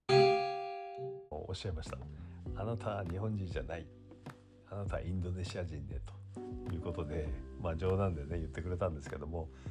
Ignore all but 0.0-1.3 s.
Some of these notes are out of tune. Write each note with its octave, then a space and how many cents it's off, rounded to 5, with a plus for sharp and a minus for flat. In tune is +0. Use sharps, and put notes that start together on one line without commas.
G4 +0 F5 +0 G#5 +0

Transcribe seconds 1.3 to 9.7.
おっしゃいました「あなたは日本人じゃない。あなたはインドネシア人ね」ということで、まあ、冗談でね言ってくれたんですけども